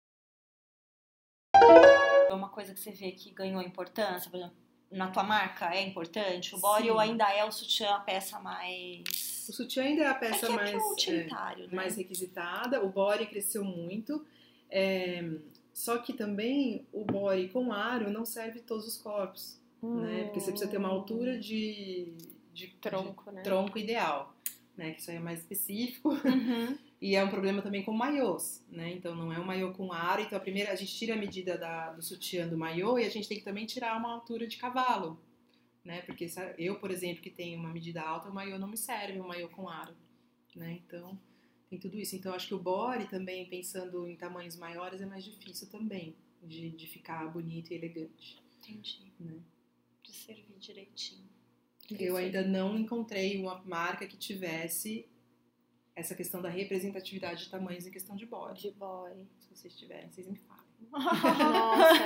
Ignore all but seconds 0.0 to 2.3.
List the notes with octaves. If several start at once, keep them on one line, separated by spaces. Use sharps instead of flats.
G5
A#4
E4
B4
C#5